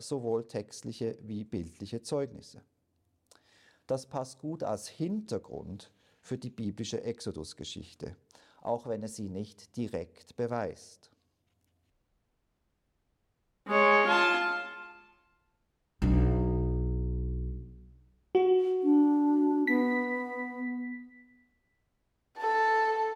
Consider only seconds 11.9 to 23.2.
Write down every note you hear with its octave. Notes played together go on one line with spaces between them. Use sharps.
G#3 C#5
F4 A5
B1 D4
F#4
D4
B3 B6
A4 A5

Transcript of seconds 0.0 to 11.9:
sowohl textliche wie bildliche Zeugnisse. Das passt gut als Hintergrund für die biblische Exodusgeschichte, auch wenn es sie nicht direkt beweist.